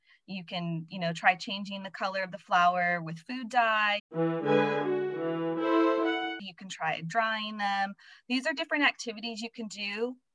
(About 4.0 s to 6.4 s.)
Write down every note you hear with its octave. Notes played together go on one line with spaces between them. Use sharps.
E3
D3 G#3 B4 G#5
F#4
E3
E4 A4 C5
F#5